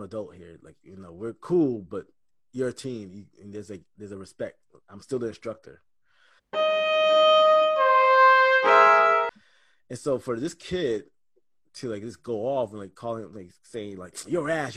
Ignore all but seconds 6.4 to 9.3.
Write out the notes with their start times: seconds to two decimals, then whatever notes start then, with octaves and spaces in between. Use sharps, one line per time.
6.54 D#5
7.78 C5
8.64 G#4 A#4 E5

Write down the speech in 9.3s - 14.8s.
and so for this kid to like just go off and like calling like saying like your ass,